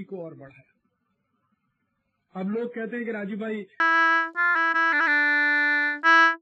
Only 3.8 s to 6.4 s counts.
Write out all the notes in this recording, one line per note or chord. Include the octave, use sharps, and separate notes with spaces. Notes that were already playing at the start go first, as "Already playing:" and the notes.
Already playing: E4
F4
E4
E4
D4
E4
D4
E4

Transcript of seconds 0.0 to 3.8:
को और बढ़ाया। अब लोग कहते हैं कि राजीव भाई,